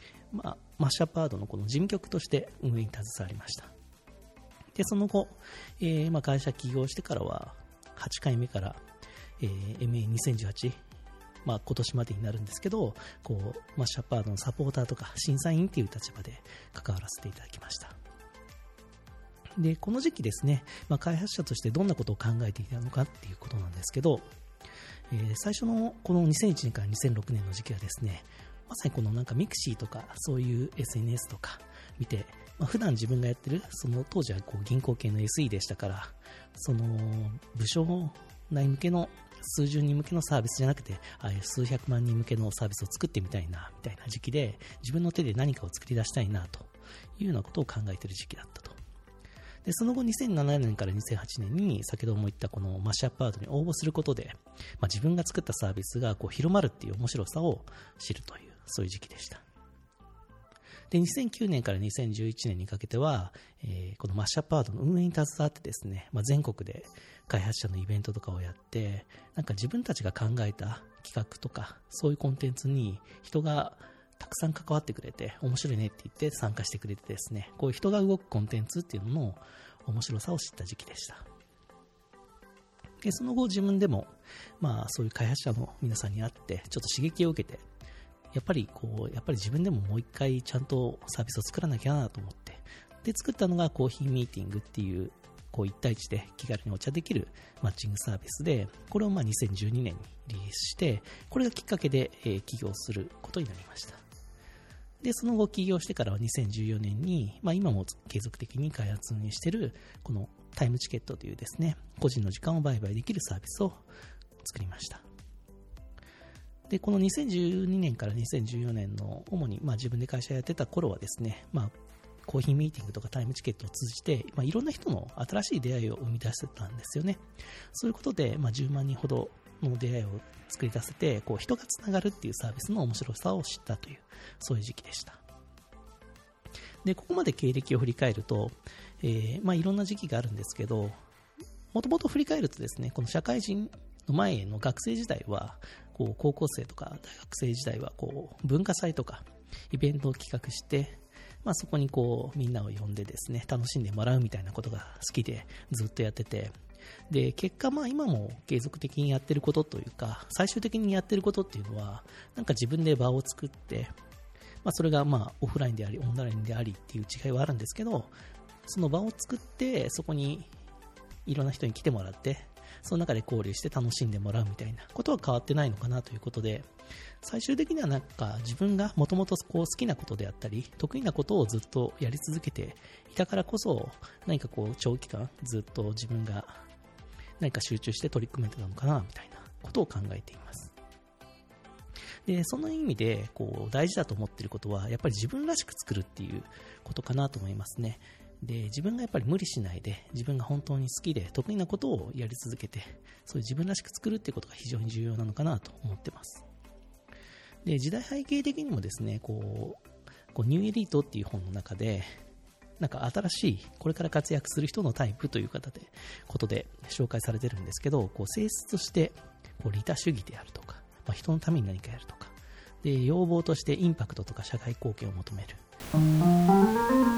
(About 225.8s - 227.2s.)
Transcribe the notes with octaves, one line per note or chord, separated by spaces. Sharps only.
D#3
F3
G3
A3
A#3
C4
A#3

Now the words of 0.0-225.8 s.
まあ、マッシュアップアワードのこの事務局として運営に携わりました。で、その後、えーまあ、会社起業してからは、8回目から、えー MA2018、まあ、今年までになるんですけど、こう、マッシュアップアードのサポーターとか審査員っていう立場で関わらせていただきました。で、この時期ですね、まあ、開発者としてどんなことを考えていたのかっていうことなんですけど、えー最初のこの2001年から2006年の時期はですね、まさにこのなんかミクシーとかそういう SNS とか 見て、まあ、普段自分がやってる、その当時はこう銀行系の SE でしたから、その部署内向けの数十人向けのサービスじゃなくて、ああいう数百万人向けのサービスを作ってみたいな、みたいな時期で、自分の手で何かを作り出したいな、というようなことを考えている時期だったと。で、その後2007年から2008年に、先ほども言ったこのマッシュアップアワードに応募することで、まあ、自分が作ったサービスがこう広まるっていう面白さを知るという、そういう時期でした。で、2009年から2011年にかけては、えー、このマッシュアップアートの運営に携わってですね、まあ、全国で開発者のイベントとかをやって、なんか自分たちが考えた企画とか、そういうコンテンツに人がたくさん関わってくれて、面白いねって言って参加してくれてですね、こういう人が動くコンテンツっていうのの面白さを知った時期でした。で、その後自分でも、まあそういう開発者の皆さんに会って、ちょっと刺激を受けて、やっぱりこう、やっぱり自分でももう一回ちゃんとサービスを作らなきゃなと思って、で、作ったのがコーヒーミーティングっていう、こう一対一で気軽にお茶できる マッチングサービスで、これをまあ2012年に リリースして、これがきっかけで、え起業することになりました。で、その後起業してからは2014年に、まあ今も継続的に開発にしてる、このタイムチケットというですね、個人の時間を売買できるサービスを 作りました。で、この2012年から2014年の主に、まあ、自分で会社やってた頃はですね、まあ、コーヒーミーティングとかタイムチケットを通じて、まあ、いろんな人の新しい出会いを生み出してたんですよね。そういうことで、まあ、10万人ほど の出会いを作り出せて、こう、人がつながるっていうサービスの面白さを知ったという、そういう時期でした。で、ここまで経歴を振り返ると、えー、まあ、いろんな時期があるんですけど、もともと振り返るとですね、この社会人の前の学生時代は、こう、高校生とか大学生時代は、こう、文化祭とか、イベントを企画して、まあそこにこう、みんなを呼んでですね、楽しんでもらうみたいなことが好きで、ずっとやってて、で、結果まあ今も継続的にやってることというか、最終的にやってることっていうのは、なんか自分で場を作って、まあそれがまあオフラインであり、オンラインでありっていう違いはあるんですけど、その場を作って、そこにいろんな人に来てもらって、その中で交流して楽しんでもらうみたいなことは変わってないのかなということで、最終的にはなんか自分がもともとこう好きなことであったり、得意なことをずっとやり続けていたからこそ、何かこう長期間ずっと自分が何か集中して取り組めてたのかな、みたいなことを考えています。で、その意味で、こう、大事だと思っていることは、やっぱり自分らしく作るっていうことかなと思いますね。で、自分がやっぱり無理しないで、自分が本当に好きで得意なことをやり続けて、そういう自分らしく作るっていうことが非常に重要なのかなと思ってます。で、時代背景的にもですね、こう、こうニューエリートっていう本の中で、なんか新しい、これから活躍する人のタイプという方で、ことで紹介されてるんですけど、こう性質として、こう利他主義であるとか、まあ、人のために何かやるとか、で、要望としてインパクトとか社会貢献を求める。